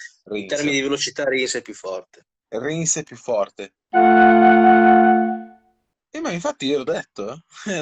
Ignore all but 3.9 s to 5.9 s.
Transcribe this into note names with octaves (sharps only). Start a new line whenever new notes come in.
A3 F4 F#5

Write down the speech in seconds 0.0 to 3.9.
in Rins. termini di velocità Rins è più forte. Rins è più forte.